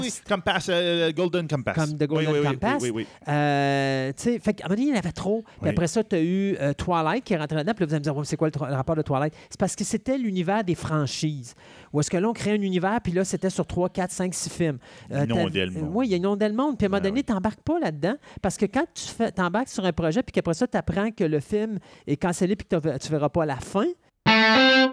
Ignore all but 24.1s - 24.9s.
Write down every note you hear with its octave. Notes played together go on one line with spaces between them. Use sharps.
A3
C4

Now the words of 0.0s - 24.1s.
oui, oui, Compass, euh, Golden Compass. Comme The Golden Oui, oui, Compass. Oui, oui, oui. Euh, tu sais, fait qu'à un moment donné, il y en avait trop. Puis après ça, tu as eu euh, Twilight qui est rentré là-dedans. Puis là, vous allez me dire, c'est quoi le, rapport de Twilight? C'est parce que c'était l'univers des franchises. Où est-ce que là, on crée un univers, puis là, c'était sur 3, 4, 5, 6 films. T'as- le monde. Oui, il inondait le monde. Puis à un moment Ben donné, tu n'embarques pas là-dedans. Parce que quand tu fais, embarques sur un projet, puis qu'après ça, tu apprends que le film est cancellé, puis que tu ne verras pas la fin,